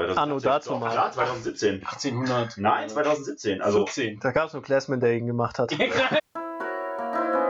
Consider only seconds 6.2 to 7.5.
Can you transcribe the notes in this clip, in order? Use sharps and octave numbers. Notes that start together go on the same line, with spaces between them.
E4
F#4 A#4 C#5
A#3
D#4 E4 C5
B3 C#4